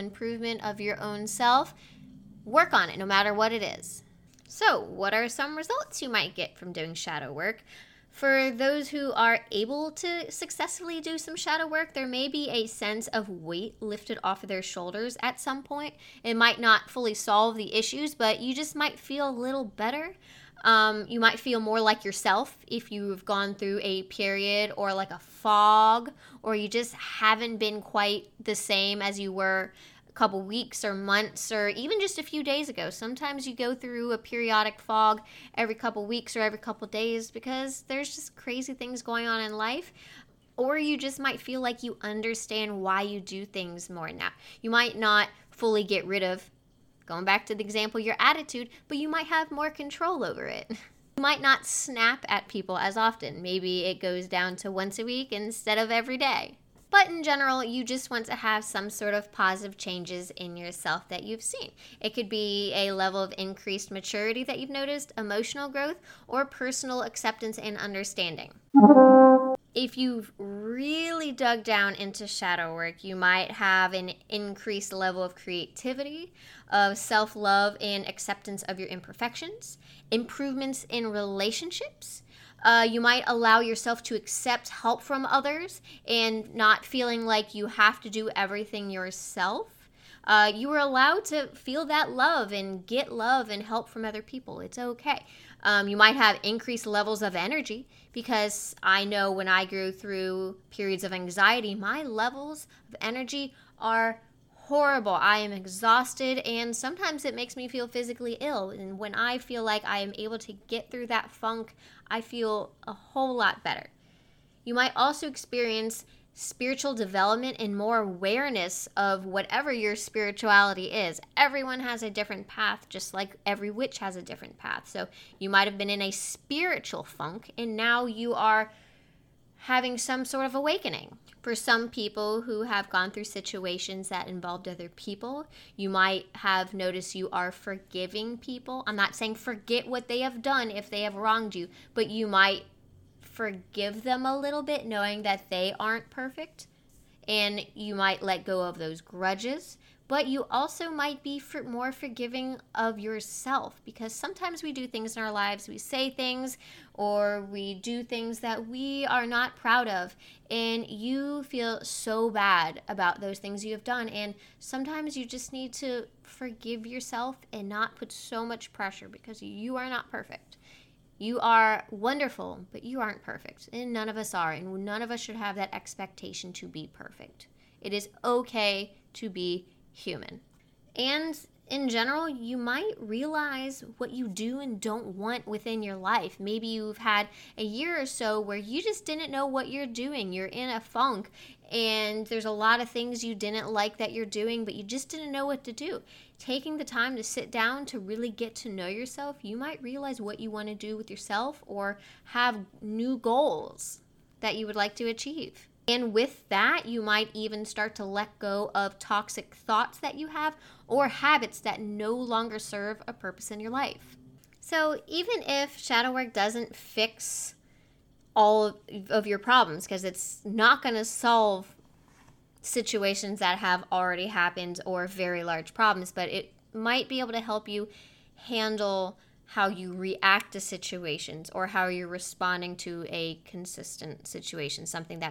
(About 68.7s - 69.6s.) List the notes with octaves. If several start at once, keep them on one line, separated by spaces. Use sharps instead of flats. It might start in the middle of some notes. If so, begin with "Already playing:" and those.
C#4
G#3
D4
C4